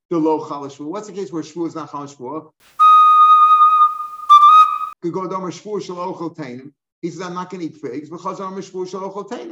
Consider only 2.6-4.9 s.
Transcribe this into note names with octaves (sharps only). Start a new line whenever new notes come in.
D#6
D6
D6
D#6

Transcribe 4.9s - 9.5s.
Could go down shvuel shalochel tainim. He says I'm not going to eat figs because I'm shvuel shalochel tainim.